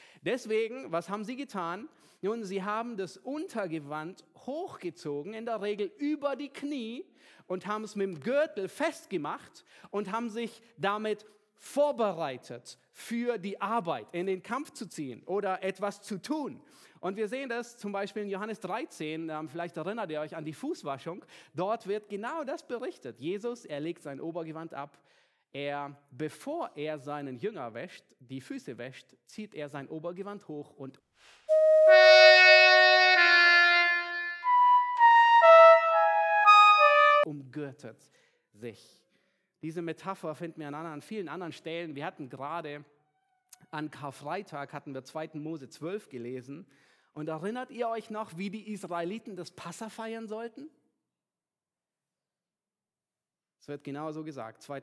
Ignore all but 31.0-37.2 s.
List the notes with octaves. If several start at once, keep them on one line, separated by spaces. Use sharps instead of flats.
D#5
F#4
F4
B5
A#5
E5
G#5
D#6
D5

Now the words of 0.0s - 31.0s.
Deswegen, was haben sie getan? Nun, sie haben das Untergewand hochgezogen, in der Regel über die Knie und haben es mit dem Gürtel festgemacht und haben sich damit vorbereitet für die Arbeit, in den Kampf zu ziehen oder etwas zu tun. Und wir sehen das zum Beispiel in Johannes 13, ähm, vielleicht erinnert ihr euch an die Fußwaschung. Dort wird genau das berichtet. Jesus, er legt sein Obergewand ab. Er, bevor er seinen Jünger wäscht, die Füße wäscht, zieht er sein Obergewand hoch und